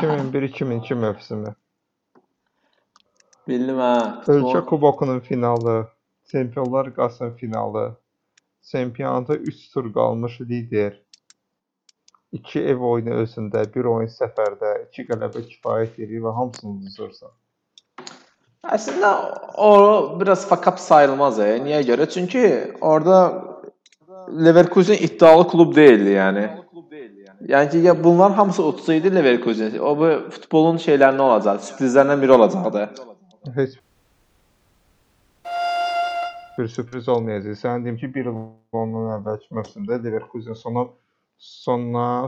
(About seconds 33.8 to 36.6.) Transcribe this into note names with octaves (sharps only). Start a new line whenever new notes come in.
F5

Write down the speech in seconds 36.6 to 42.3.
bir sürpriz olmayacaq. Sən deyim ki, 1 il ondan əvvəlki mövsümdə Leverkusen sona sona